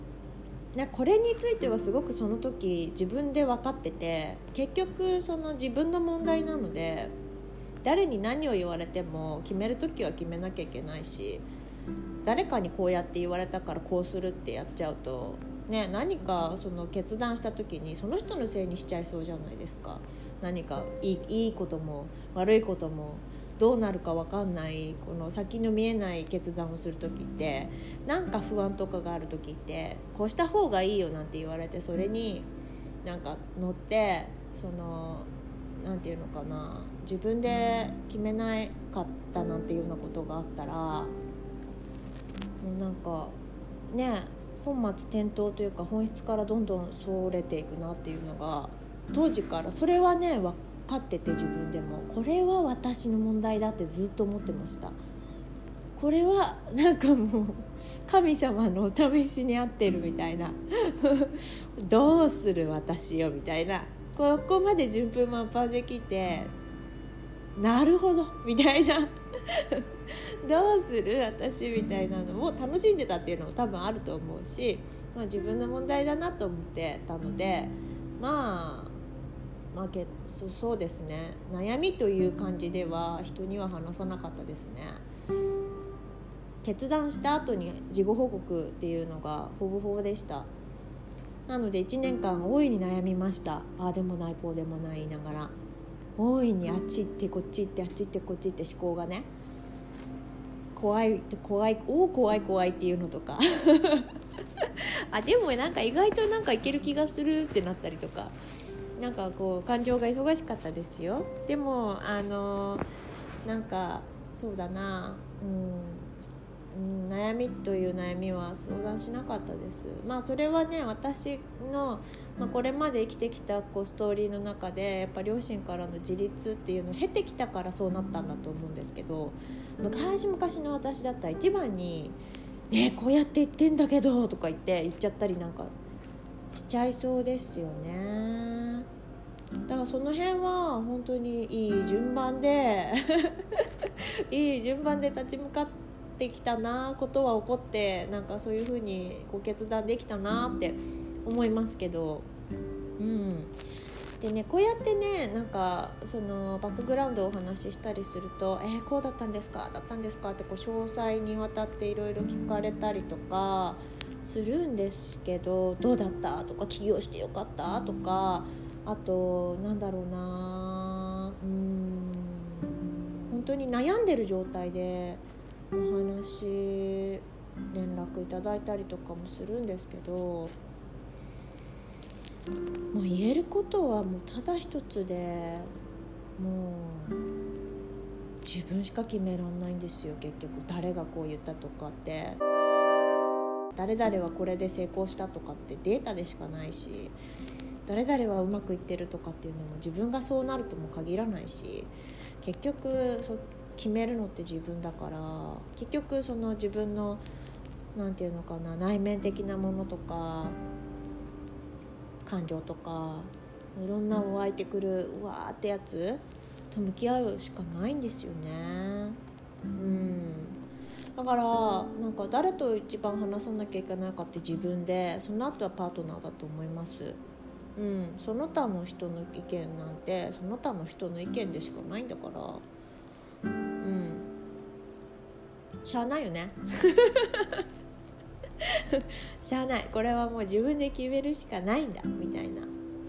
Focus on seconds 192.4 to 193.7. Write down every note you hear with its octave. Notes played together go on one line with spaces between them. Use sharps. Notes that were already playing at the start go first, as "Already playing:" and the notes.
Already playing: C4 D#4 G4 D5